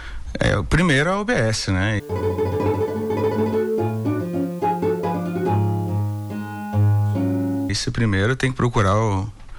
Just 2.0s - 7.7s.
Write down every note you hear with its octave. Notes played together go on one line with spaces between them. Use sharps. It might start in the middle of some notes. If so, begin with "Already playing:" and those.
Already playing: D3
F#2 A4
B4
A4
B4
A4
B4
D3 A4
B4
A4
B4
A4
B4
A3 A4
B4
A4
B4
A4
B4
A3 A4
B4
F#4 A4
A2 F4 G#4
D4 F#4
F3
C#4 F4
F3 F4 G#4
F#4 A4
F3 G#4 B4
D4
F4
F#4
G#2 F4 G#4
G#2
G#3
G#2
F#3 C#4 F4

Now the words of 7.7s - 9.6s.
Esse primeiro tem que procurar o,